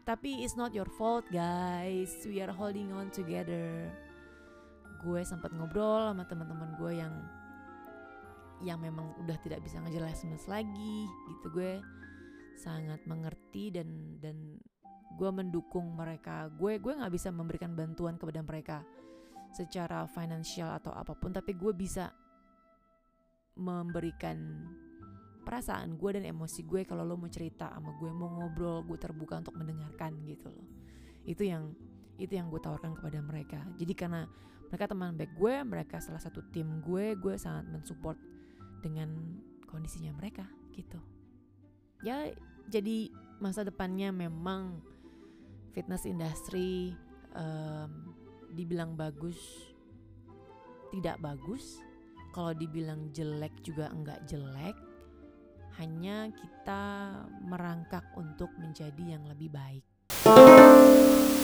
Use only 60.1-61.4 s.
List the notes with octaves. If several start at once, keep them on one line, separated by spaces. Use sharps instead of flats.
A3
C4
D#4
D4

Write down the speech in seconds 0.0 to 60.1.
Tapi it's not your fault guys. We are holding on together. Gue sempat ngobrol sama teman-teman gue yang yang memang udah tidak bisa ngajar les lagi gitu gue sangat mengerti dan dan gue mendukung mereka gue gue nggak bisa memberikan bantuan kepada mereka secara finansial atau apa pun tapi gue bisa memberikan perasaan gue dan emosi gue kalau lo mau cerita sama gue mau ngobrol gue terbuka untuk mendengarkan gitu loh. Itu yang itu yang gue tawarkan kepada mereka. Jadi karena mereka teman baik gue mereka salah satu tim gue gue sangat mensupport dengan kondisinya mereka gitu. Ya jadi masa depannya memang fitness industry um, dibilang bagus tidak bagus kalau dibilang jelek juga enggak jelek hanya kita merangkak untuk menjadi yang lebih baik.